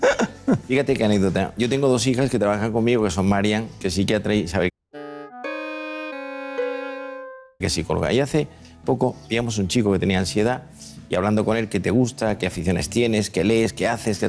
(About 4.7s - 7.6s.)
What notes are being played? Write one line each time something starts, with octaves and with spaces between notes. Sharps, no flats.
D3 G#4
B3
D#4 C5 C#5
C#4
B4 C#5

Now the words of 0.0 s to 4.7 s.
fíjate qué anécdota. Yo tengo dos hijas que trabajan conmigo, que son Marian, que es psiquiatra y sabe